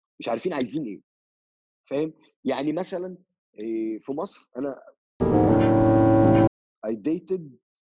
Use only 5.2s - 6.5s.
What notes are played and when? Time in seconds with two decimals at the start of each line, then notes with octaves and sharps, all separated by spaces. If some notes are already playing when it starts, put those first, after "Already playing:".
Already playing: F1 E2 B2 G3 A#3
5.29 G#2
5.48 F#2 A2 C#3 F#3 A#3 D4
6.22 C#2 C3 E3 A3 D4